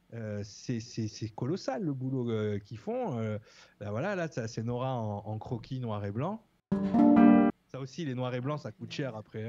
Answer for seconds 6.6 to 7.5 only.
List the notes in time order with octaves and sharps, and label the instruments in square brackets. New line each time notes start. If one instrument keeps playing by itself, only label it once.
[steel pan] G3
A#3 D4
[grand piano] G3 [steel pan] A#3